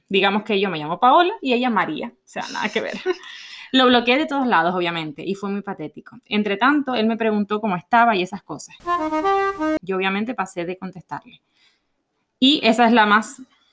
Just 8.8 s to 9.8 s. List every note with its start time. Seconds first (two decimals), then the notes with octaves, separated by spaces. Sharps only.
8.87 F4
8.99 D#4
9.11 D#4
9.24 G4
9.60 D#4